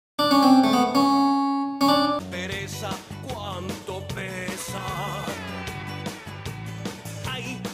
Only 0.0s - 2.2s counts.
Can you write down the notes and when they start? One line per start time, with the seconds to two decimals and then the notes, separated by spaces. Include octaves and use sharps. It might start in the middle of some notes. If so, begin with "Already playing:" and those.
0.19 D4
0.31 C#4
0.43 C4
0.64 A3
0.73 B3
0.95 C#4
1.81 C#4
1.88 D4